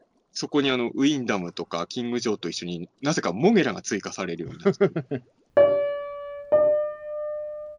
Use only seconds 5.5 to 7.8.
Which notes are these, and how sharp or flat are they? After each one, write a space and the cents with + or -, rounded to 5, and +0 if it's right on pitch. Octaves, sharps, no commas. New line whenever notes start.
D5 -40
D5 +35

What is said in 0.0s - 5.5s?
そこにあの、ウィンダムとかキングジョーと一緒になぜかモゲラが追加されるようになって。